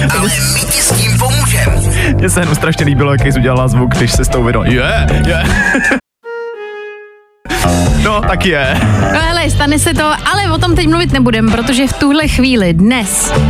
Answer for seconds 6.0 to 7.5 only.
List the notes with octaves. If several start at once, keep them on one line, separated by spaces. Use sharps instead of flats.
A#4
G#4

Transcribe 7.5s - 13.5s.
No, tak je. No hele, stane se to, ale o tom teď mluvit nebudem, protože v tuhle chvíli dnes,